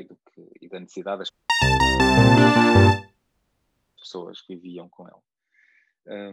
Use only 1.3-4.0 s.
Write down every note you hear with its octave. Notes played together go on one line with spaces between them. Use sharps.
A#5
C2 A5
C2 A#5
C3 A5
A#2
D4
A#2
G2